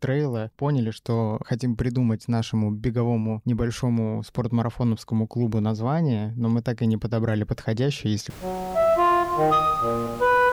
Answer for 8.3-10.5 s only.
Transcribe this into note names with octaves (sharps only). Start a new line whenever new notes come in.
F#3
E5
F4
D#3
D#6
A#2
B4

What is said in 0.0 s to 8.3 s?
трейла, поняли, что хотим придумать нашему беговому небольшому спортмарафоновскому клубу название, но мы так и не подобрали подходящее. Если